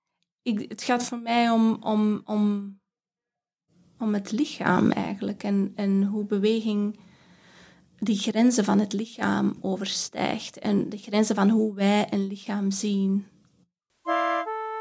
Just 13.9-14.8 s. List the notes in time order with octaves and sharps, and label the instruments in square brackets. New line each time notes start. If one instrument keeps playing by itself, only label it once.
[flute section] E4 D5 F5 C6
A4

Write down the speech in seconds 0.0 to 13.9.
ik, het gaat voor mij om, om, om, om het lichaam eigenlijk. En, en hoe beweging die grenzen van het lichaam overstijgt. En de grenzen van hoe wij een lichaam zien.